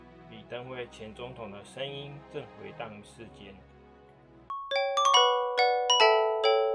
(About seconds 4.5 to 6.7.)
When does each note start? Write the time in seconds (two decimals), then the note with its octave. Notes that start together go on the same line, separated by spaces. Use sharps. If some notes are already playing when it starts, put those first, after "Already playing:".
Already playing: C#6
4.71 C#5 G5
4.97 D6
5.05 C#6
5.14 B4 F#5 B5
5.58 B4 D5 F#5
5.90 B5
6.00 A4 E5 G5 A5
6.44 A4 C#5 G5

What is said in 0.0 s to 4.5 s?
李登辉前总统的声音正回荡于世间。